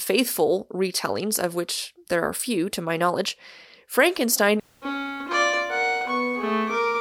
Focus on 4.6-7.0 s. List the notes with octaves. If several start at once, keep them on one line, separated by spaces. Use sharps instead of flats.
C#4
F4 D5
A#4 F#5
B3 C#6
A3 G#4
A#4 D6